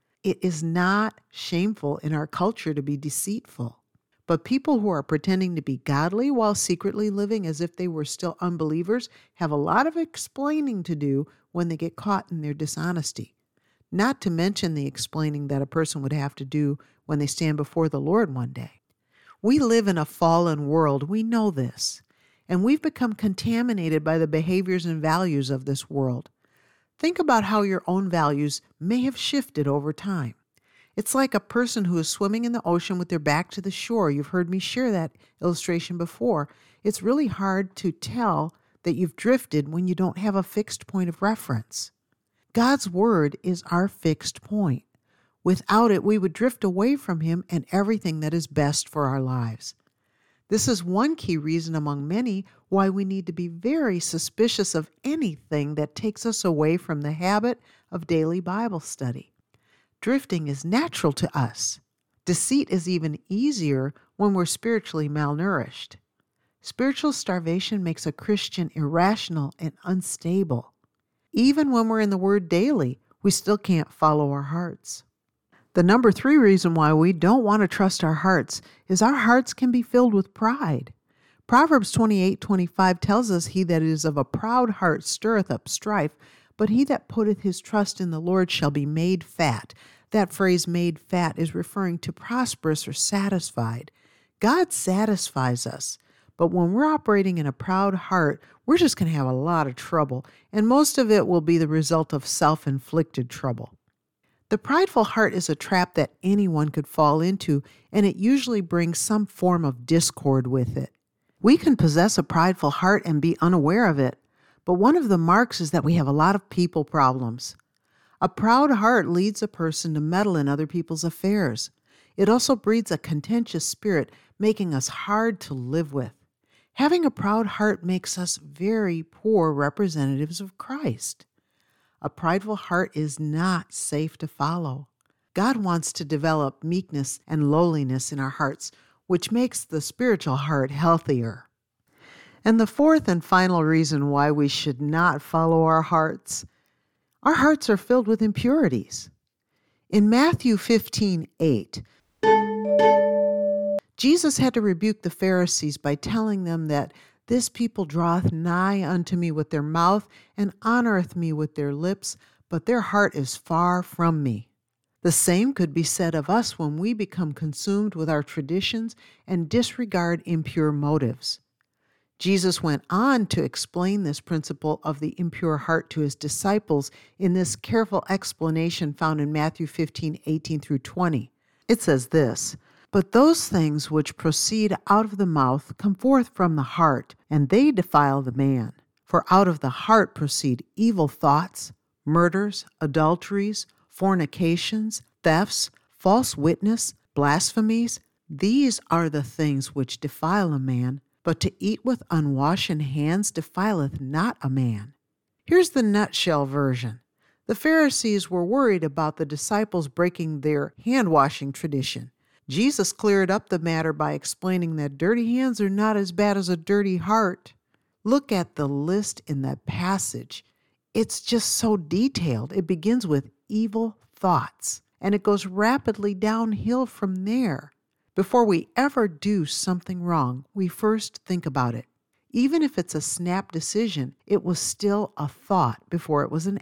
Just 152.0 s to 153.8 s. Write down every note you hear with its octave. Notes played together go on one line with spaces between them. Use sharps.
G#3 A4
D5
A4